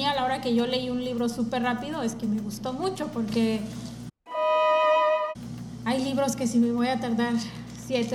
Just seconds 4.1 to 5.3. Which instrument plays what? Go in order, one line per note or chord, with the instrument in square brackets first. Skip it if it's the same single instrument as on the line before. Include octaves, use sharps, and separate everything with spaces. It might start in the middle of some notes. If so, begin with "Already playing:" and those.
[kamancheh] D#5 B5